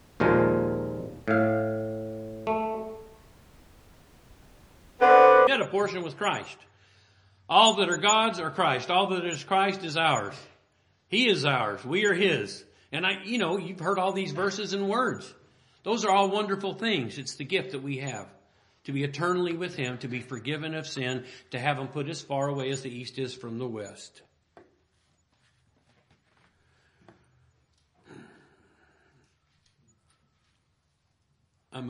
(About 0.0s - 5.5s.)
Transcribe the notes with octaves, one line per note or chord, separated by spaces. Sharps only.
D#2 A#2 F3 G#3 F4 A#5
A2 F5
A3
D3 B3 C4 B4 D5 F#5